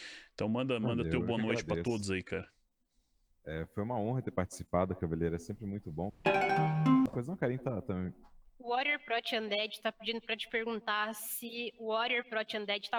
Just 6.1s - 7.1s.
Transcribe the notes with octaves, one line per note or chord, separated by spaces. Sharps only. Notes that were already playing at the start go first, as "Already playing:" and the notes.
G3 G#5
G5
F#5
G5
D#3
C4